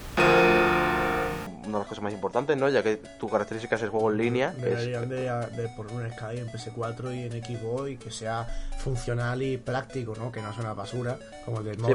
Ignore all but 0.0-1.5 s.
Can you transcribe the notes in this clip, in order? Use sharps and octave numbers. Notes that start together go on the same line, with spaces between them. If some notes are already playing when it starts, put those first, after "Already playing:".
D2 F3 A#4 D#7